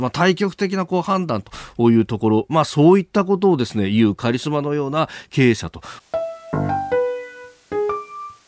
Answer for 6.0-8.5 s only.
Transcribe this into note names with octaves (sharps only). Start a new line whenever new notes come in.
E5
G1
G5
B4
G#4
D6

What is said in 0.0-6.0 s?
まあ、対極的なこう判断というところ、まあ、そういったことをですね、言うカリスマのような経営者と